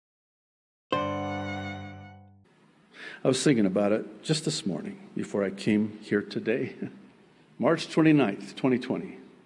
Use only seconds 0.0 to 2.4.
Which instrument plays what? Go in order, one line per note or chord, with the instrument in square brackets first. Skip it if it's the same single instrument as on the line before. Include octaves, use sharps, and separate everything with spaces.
[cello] G2 F#5 [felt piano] D3 D5 [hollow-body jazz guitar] C5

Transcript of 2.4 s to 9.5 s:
I was thinking about it just this morning before I came here today. March 29th, 2020,